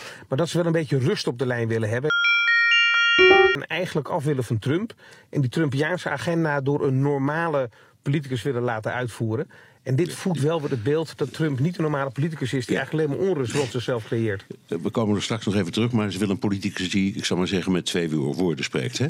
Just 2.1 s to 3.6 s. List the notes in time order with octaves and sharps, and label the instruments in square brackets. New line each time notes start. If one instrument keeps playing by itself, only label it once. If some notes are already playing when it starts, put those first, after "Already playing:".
Already playing: [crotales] F6
D7
A#6
F7
F6
[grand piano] F#4 [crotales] D7
[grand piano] G4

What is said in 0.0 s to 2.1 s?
Maar dat ze wel een beetje rust op de lijn willen hebben.